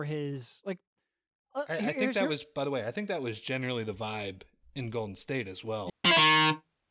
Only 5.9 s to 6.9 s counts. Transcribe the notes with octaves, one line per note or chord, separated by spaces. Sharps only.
F3
E4
D#3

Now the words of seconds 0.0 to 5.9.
his like I, I think that here- was, by the way, I think that was generally the vibe in Golden State as well.